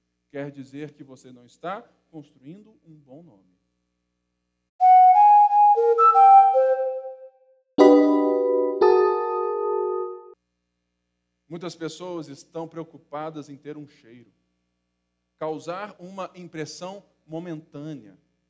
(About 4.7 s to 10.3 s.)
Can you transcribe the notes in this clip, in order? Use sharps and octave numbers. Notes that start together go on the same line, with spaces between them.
F#5
G#5
G#5
A#4
E6
G5
C5
D4 F#4 G4 B4 D#5 B5
F#4 G#4 A#4 A5 D#6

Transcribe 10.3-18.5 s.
Muitas pessoas estão preocupadas em ter um cheiro, causar uma impressão momentânea,